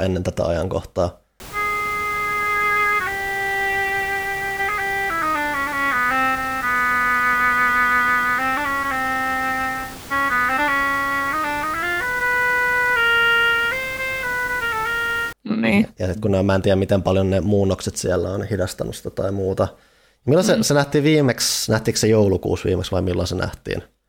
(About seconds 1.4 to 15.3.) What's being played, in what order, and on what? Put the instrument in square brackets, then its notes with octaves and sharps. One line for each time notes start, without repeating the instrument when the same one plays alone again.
[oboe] G#4
F#4
G4
G4
G#4
G4
E4
D#4
D4
C#4
D4
C#4
B3
C4
C4
B3
C4
D4
C#4
C#4
C4
C#4
B3
C4
D4
C#4
D#4
D4
D#4
E4
F4
B4
B4
A#4
C5
C5
B4
B4
A#4
A4
A#4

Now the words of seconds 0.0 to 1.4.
ennen tätä ajankohtaa.